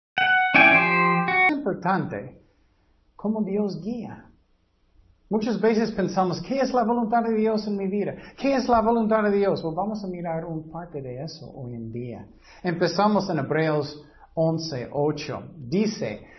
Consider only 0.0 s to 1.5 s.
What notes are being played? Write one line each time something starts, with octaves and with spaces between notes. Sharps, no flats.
F#5
C#4 E4 D5 G5 G#5
F3 G4 C5
F#4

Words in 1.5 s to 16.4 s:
importante como Dios guía. Muchas veces pensamos, ¿qué es la voluntad de Dios en mi vida? ¿Qué es la voluntad de Dios? Pues vamos a mirar un parte de eso hoy en día. Empezamos en Hebreos 11, 8. Dice,